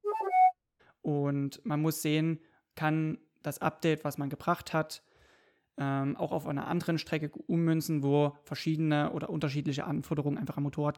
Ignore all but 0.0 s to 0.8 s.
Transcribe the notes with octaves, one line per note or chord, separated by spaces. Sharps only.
G#4
A5
G4
F#5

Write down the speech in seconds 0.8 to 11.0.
Und man muss sehen, kann das Update, was man gebracht hat, ähm, auch auf einer anderen Strecke ummünzen, wo verschiedene oder unterschiedliche Anforderungen einfach am Motorrad